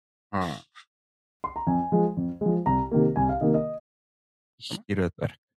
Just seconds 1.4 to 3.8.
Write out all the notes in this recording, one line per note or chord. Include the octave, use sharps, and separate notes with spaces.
C6
A#5
F2 G#5
F3 G#3
F2
F3 G#3
C2 A#5
C3 D#3 A#3
C2 G#5
F5
C3 D#3 A#3 D#5
D#5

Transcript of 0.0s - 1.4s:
ah,